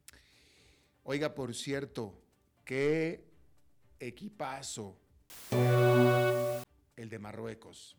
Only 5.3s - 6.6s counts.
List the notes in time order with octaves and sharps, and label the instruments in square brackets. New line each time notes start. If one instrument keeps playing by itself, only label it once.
[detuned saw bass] B2 [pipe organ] F#4 [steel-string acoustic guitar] D5